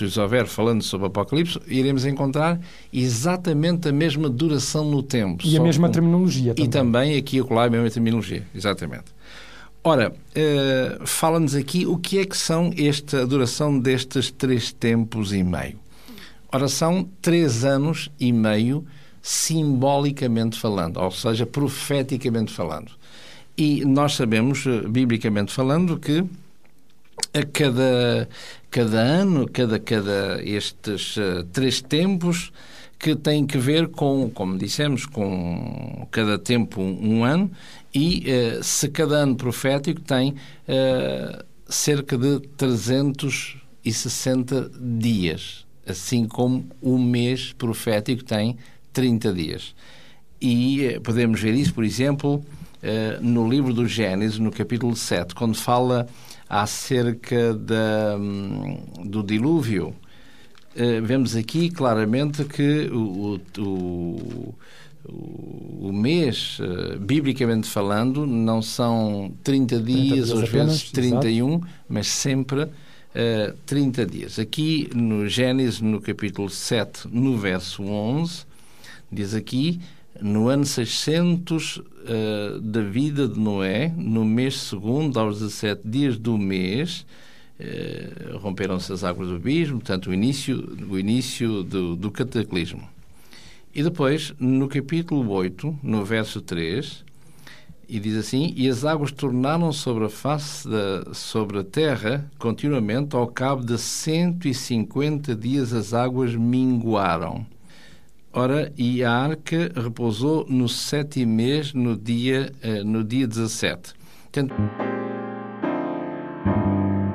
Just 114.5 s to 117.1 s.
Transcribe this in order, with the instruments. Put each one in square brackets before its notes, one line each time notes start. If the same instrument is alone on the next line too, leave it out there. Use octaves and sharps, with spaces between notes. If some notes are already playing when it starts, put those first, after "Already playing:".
Already playing: [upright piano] A#2 G#3 C4 G4
[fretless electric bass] G#2
[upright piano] A#2 G#3 C4 G4
D2 D3 F3 C4 D#4
[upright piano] D2 D3 F3 C4 D#4 [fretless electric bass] G2
[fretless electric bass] G#2
G2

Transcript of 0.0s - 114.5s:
se houver falando sobre Apocalipse, iremos encontrar exatamente a mesma duração no tempo. E a mesma com... terminologia também. E também aqui e acolá a mesma terminologia, exatamente. Ora, uh, fala-nos aqui o que é que são esta duração destes três tempos e meio. Ora, são três anos e meio simbolicamente falando, ou seja, profeticamente falando. E nós sabemos, eh, biblicamente falando, que a cada, cada ano, cada, cada estes uh, três tempos, que têm que ver com, como dissemos, com cada tempo um, um ano, e uh, se cada ano profético tem uh, cerca de 360 dias, assim como o mês profético tem 30 dias. E podemos ver isso, por exemplo, no livro do Gênesis, no capítulo 7, quando fala acerca da, um, do dilúvio. vemos aqui claramente que o, o o mês, uh, biblicamente falando, não são 30 dias, ou às vezes 31, exato. mas sempre uh, eh, 30 dias. Aqui no Gênesis, no capítulo 7, no verso 11, diz aqui: no ano 600 uh, eh, da vida de Noé, no mês segundo, aos 17 dias do mês, uh, romperam-se as águas do abismo, portanto, o início, o início do, do cataclismo. E depois, no capítulo 8, no verso 3, e diz assim: E as águas tornaram sobre a face da sobre a terra continuamente, ao cabo de 150 dias as águas minguaram. Ora, e a arca repousou no sétimo mês, no dia, eh, no dia 17. Portanto,